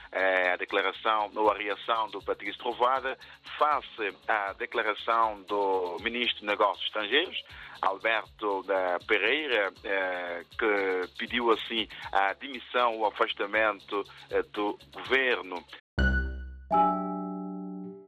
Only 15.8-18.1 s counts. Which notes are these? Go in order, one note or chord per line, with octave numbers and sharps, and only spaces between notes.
C2 F#6
F#3 D4 G4 E5 G#5 E6